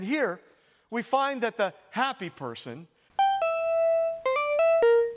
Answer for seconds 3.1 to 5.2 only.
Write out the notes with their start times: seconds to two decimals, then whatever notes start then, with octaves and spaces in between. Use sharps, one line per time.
3.19 G5
3.42 E5
4.26 C5
4.36 D5
4.59 E5
4.82 A#4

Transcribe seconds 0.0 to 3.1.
here we find that the happy person,